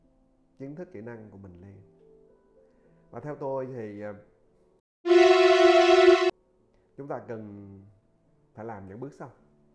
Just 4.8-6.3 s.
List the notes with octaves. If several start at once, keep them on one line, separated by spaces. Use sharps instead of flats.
F4 F#4 E5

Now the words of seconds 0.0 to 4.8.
kiến thức kỹ năng của mình lên. Và theo tôi thì ờ,